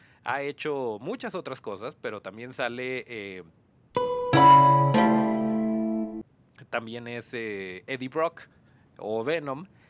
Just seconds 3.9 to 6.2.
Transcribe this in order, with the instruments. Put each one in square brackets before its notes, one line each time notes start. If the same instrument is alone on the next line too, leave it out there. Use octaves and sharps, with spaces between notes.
[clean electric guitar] B4
[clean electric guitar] C#3 C#4 D5 [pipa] E4 F#5 B5
[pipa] F3 G3 [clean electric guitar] A3 E4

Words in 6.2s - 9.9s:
también es eh, Eddie Brock o Venom